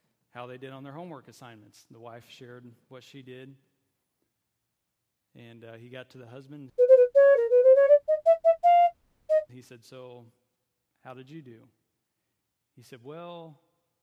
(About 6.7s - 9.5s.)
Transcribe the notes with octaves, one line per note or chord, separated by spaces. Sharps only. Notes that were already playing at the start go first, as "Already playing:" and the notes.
B4
C5
B4
C#5
A#4
B4
C5
C#5
D5
D#5
E5
E5
F5
D#5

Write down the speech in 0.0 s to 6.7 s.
how they did on their homework assignments. The wife shared what she did. And uh, he got to the husband.